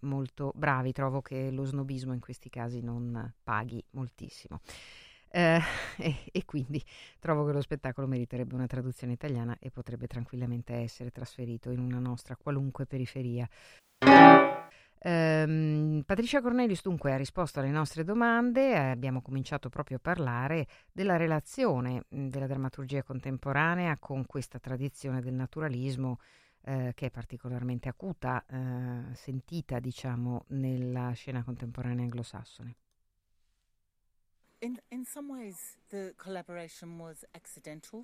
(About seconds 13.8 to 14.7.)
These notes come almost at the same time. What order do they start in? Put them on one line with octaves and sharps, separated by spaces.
C3 C#4 G3 E3